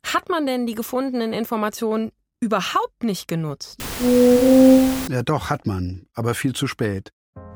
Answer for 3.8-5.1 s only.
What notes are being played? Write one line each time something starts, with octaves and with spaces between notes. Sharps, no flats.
B3
C4